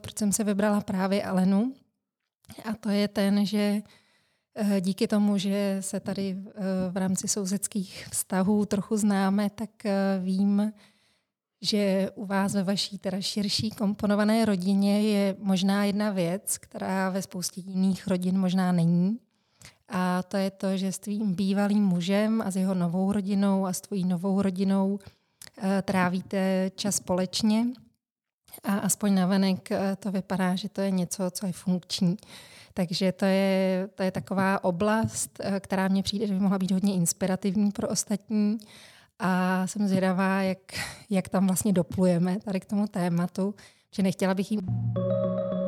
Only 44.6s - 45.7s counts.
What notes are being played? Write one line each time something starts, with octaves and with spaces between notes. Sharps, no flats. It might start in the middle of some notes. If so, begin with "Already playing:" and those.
Already playing: F#3
A#2
F#3 C#5
D#5
F#3 C#5
D#5
F#3 C#5